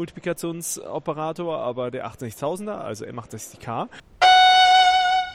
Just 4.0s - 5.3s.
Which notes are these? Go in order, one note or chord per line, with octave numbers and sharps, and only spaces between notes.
F#5